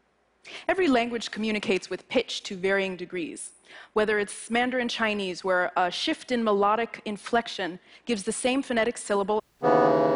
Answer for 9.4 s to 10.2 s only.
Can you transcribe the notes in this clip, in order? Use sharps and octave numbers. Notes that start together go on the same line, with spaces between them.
D#2 C#3 E3 B3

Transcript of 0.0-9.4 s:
Every language communicates with pitch to varying degrees. Whether it's Mandarin Chinese, where a shift in melodic inflection gives the same phonetic syllable